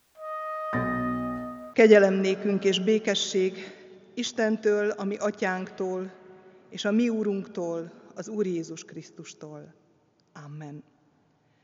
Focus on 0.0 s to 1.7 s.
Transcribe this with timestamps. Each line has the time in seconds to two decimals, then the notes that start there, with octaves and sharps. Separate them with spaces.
0.18 D#5
0.73 B1 A6 A#6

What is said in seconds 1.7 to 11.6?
Kegyelem nékünk és békesség Istentől, a mi atyánktól, és a mi úrunktól, az Úr Jézus Krisztustól. Amen.